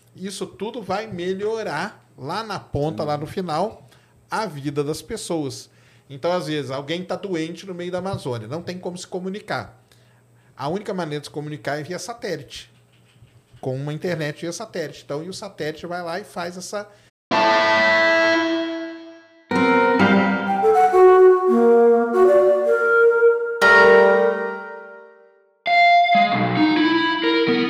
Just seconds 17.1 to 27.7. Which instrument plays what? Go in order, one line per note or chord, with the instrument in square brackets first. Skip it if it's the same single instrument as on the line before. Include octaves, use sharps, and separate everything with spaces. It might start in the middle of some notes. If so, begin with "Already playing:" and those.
[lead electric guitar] E4 A5
[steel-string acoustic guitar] B3 C4 [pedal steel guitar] A#4
[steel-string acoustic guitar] G3 G4 [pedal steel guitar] E4 F5 G6
[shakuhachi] G5
A4
F#5
F#4
A#3
F#4
D5
A#4
[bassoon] G3 [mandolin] A3 A#5 [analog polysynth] A#4 [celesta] F6
[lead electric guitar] F5
G#3
B1
D#4
E4
A#4
B3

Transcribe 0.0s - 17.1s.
Isso tudo vai melhorar lá na ponta, lá no final, a vida das pessoas. Então, às vezes, alguém está doente no meio da Amazônia, não tem como se comunicar. A única maneira de se comunicar é via satélite, com uma internet via satélite. Então, e o satélite vai lá e faz essa,